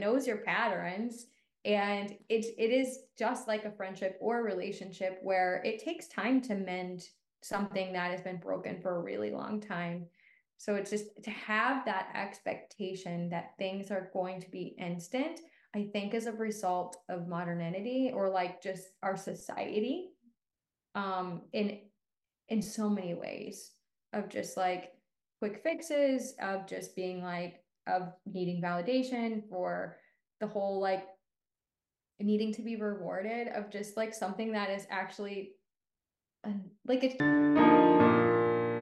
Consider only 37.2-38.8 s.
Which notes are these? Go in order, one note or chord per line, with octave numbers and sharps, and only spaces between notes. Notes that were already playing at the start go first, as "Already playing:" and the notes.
Already playing: D3 A6
F3 A#3 D#4
A#2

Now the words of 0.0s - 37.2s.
knows your patterns and it it is just like a friendship or a relationship where it takes time to mend something that has been broken for a really long time. So it's just to have that expectation that things are going to be instant I think as a result of modernity or like just our society um in in so many ways of just like quick fixes of just being like of needing validation for the whole like needing to be rewarded of just like something that is actually like it's